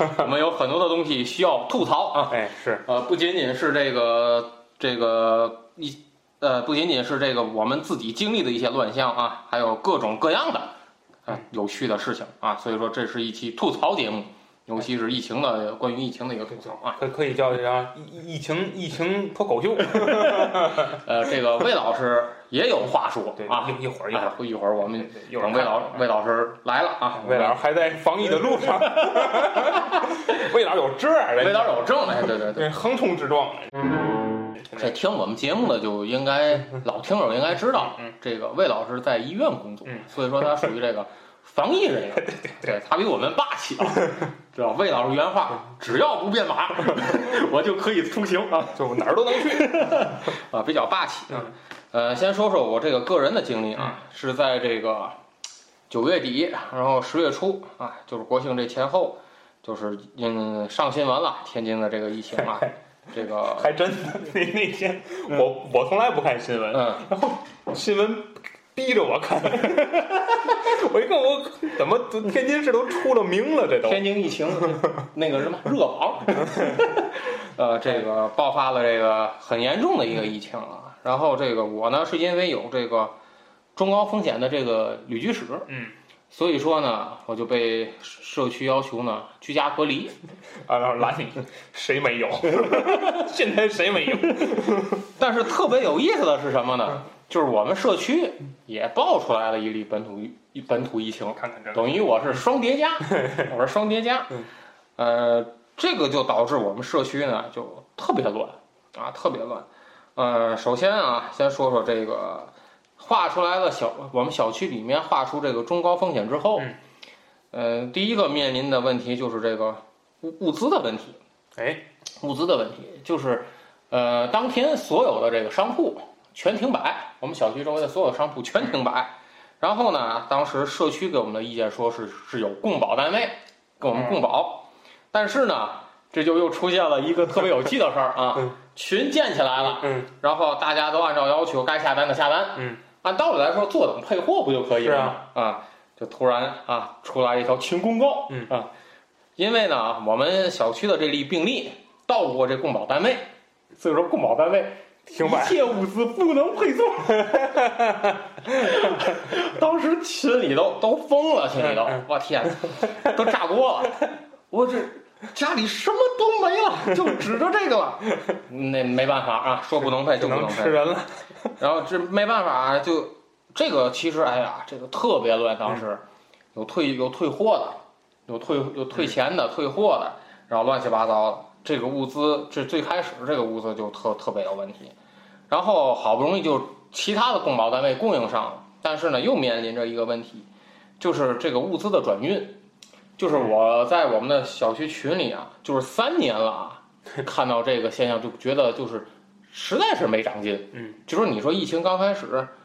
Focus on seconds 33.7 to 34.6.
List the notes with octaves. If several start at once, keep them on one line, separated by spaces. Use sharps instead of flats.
C#3
F2
D#3
A2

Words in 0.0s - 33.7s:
我们有很多的东西需要吐槽啊。哎，是呃，不仅仅是这个这个一呃，不仅仅是这个我们自己经历的一些乱象啊，还有各种各样的啊有趣的事情啊，所以说这是一期吐槽节目，尤其是疫情的关于疫情的一个吐槽啊。可可以叫这样疫疫情疫情脱口秀。呃，这个魏老师也有话说啊，一一会儿一会儿哎一会儿我们等魏老魏老师来了啊，魏老师还在防疫的路上。魏老师有证儿，魏老师有证哎，对对对。对横冲直撞。